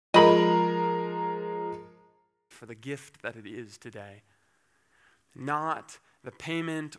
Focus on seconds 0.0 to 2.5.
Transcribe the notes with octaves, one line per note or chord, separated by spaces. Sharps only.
F3 G#3 A#4 D#5 B5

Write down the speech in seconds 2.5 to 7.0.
for the gift that it is today, not the payment